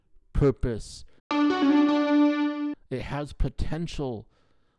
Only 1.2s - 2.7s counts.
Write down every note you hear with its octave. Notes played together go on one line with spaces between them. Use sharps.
D4
F#4
C#4
D4
D4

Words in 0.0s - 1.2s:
purpose.